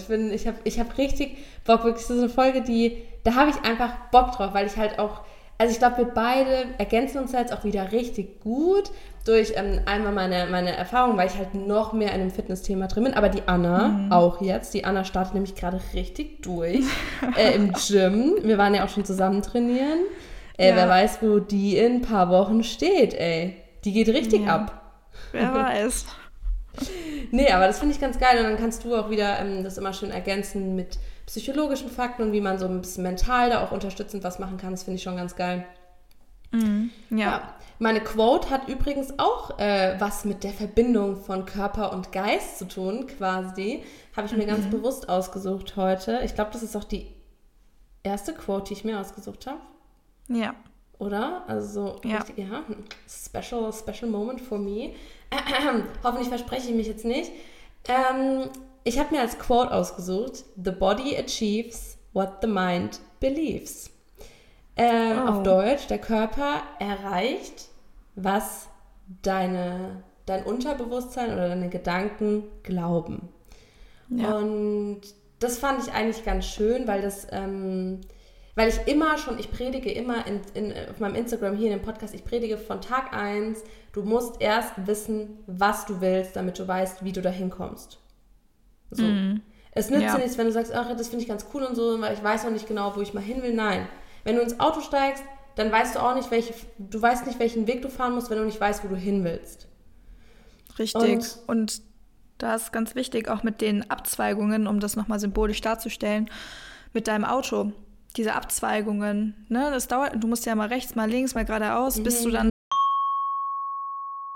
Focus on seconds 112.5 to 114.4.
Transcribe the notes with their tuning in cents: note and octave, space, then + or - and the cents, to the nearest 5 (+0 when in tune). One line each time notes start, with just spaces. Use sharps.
C#6 -10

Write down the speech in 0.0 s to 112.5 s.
Ich bin, ich habe ich hab richtig Bock. Wirklich so eine Folge, die, da habe ich einfach Bock drauf, weil ich halt auch, also ich glaube, wir beide ergänzen uns jetzt auch wieder richtig gut durch ähm, einmal meine, meine Erfahrung, weil ich halt noch mehr in dem Fitness-Thema drin bin. Aber die Anna mhm. auch jetzt. Die Anna startet nämlich gerade richtig durch äh, im Gym. Wir waren ja auch schon zusammen trainieren. Äh, ja. Wer weiß, wo die in ein paar Wochen steht, ey. Die geht richtig ja. ab. Wer weiß. nee, aber das finde ich ganz geil. Und dann kannst du auch wieder ähm, das immer schön ergänzen mit psychologischen Fakten und wie man so ein bisschen mental da auch unterstützend was machen kann. Das finde ich schon ganz geil. Mhm, ja. ja. Meine Quote hat übrigens auch äh, was mit der Verbindung von Körper und Geist zu tun, quasi. Habe ich mir mhm. ganz bewusst ausgesucht heute. Ich glaube, das ist auch die erste Quote, die ich mir ausgesucht habe. Ja. Oder? Also so ja. richtig, ja, special, special moment for me. Hoffentlich verspreche ich mich jetzt nicht. Ähm, ich habe mir als Quote ausgesucht: The body achieves what the mind believes. Äh, oh. Auf Deutsch: Der Körper erreicht, was deine, dein Unterbewusstsein oder deine Gedanken glauben. Ja. Und das fand ich eigentlich ganz schön, weil das. Ähm, weil ich immer schon, ich predige immer in, in, auf meinem Instagram hier in dem Podcast, ich predige von Tag 1, du musst erst wissen, was du willst, damit du weißt, wie du da hinkommst. So. Mm. Es nützt ja. dir nichts, wenn du sagst, ach, das finde ich ganz cool und so, weil ich weiß noch nicht genau, wo ich mal hin will. Nein. Wenn du ins Auto steigst, dann weißt du auch nicht, welche, du weißt nicht, welchen Weg du fahren musst, wenn du nicht weißt, wo du hin willst. Richtig. Und, und da ist ganz wichtig, auch mit den Abzweigungen, um das nochmal symbolisch darzustellen, mit deinem Auto diese Abzweigungen, ne, das dauert, du musst ja mal rechts, mal links, mal geradeaus, mhm. bis du dann